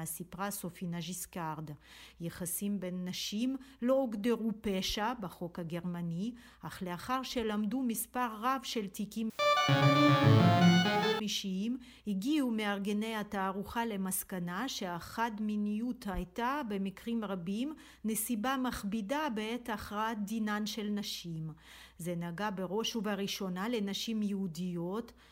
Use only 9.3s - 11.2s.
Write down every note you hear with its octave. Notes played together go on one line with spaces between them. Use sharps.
D5
F#5
C#3
D5
D4
C#3
A2
F3
F#5
G#3
A4